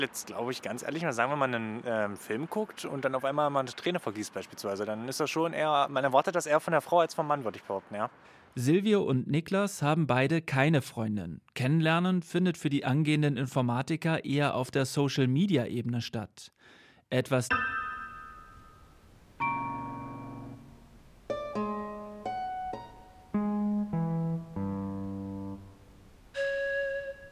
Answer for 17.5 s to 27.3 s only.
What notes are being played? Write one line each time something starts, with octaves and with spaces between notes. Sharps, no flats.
D#6 E6 F#6 G6 A6 E7
A#2 C#3 A#5 C#6 D7
D5
G#3
F#5
A#5
G#3
E3
G2
C#5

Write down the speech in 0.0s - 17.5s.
jetzt, glaube ich, ganz ehrlich mal sagen, wenn man einen ähm, Film guckt und dann auf einmal mal eine Träne vergießt beispielsweise, dann ist das schon eher, man erwartet das eher von der Frau als vom Mann, würde ich behaupten, ja. Silvio und Niklas haben beide keine Freundin. Kennenlernen findet für die angehenden Informatiker eher auf der Social-Media-Ebene statt. Etwas